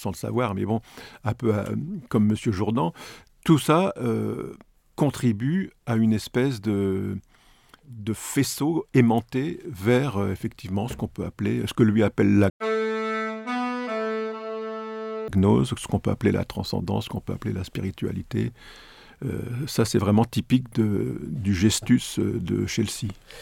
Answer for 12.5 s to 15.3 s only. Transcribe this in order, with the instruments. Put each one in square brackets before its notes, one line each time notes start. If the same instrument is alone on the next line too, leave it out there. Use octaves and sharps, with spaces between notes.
[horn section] A3
B3
A3
A3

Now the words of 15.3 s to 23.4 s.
gnose, ce qu'on peut appeler la transcendance, ce qu'on peut appeler la spiritualité, ça, c'est vraiment typique du gestus euh, de Chelsea.